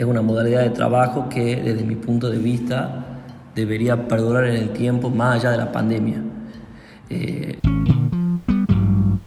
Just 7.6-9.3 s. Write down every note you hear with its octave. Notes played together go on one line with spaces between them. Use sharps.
G#1 C#4
G2 A#2 D3
F3
G3 B3
A1 G2 F#3 G3